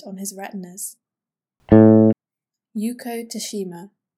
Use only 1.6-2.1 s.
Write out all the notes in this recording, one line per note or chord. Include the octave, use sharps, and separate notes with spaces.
A2